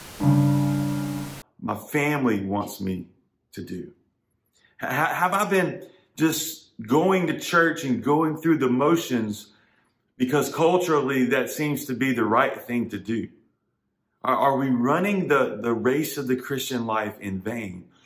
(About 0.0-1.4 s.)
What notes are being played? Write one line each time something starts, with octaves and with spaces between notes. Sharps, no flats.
G2 C#3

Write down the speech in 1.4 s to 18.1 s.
my family wants me to do? Have I been just going to church and going through the motions because culturally that seems to be the right thing to do? Are, are we running the, the race of the Christian life in vain?